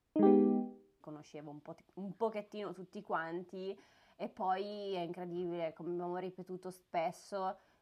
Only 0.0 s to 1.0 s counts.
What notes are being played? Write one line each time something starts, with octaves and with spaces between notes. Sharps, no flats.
G#3 B3 D#4 G4